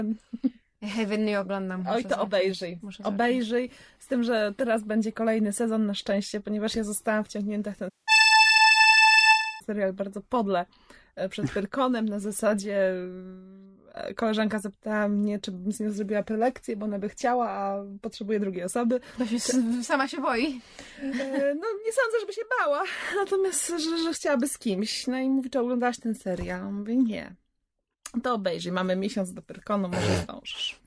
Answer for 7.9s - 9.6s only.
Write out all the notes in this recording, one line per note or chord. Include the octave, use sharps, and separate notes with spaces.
A5 E7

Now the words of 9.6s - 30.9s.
serial bardzo podle e, przed Pyrkonem na zasadzie koleżanka zapytała mnie, czy bym z nią zrobiła prelekcję, bo ona by chciała, a potrzebuje drugiej osoby. To się, sama się boi. E, No, nie sądzę, żeby się bała, natomiast, że, że chciałaby z kimś. No i mówi, czy oglądałaś ten serial? Mówię, nie. To obejrzyj, mamy miesiąc do Pyrkonu, może zdążysz.